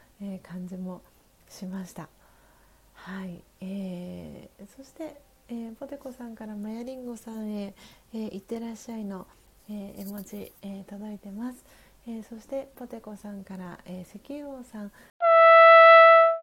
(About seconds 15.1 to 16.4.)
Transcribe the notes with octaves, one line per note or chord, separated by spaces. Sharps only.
E5